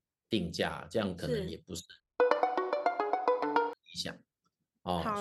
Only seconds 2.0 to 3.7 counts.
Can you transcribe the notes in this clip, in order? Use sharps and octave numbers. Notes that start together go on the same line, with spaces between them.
B4
D5
F#5
F#4
D5
F5
G#4
F#5
B4
D3
A#4